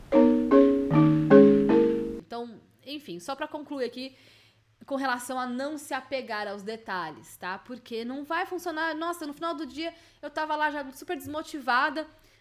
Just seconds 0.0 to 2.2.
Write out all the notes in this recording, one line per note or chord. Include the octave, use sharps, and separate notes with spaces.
B3 D#4 A#4 C#5
C#4 G#4 C#5
D#3 A#3 D#4
G#3 C#4 G#4 C#5
A#3 E4 A#4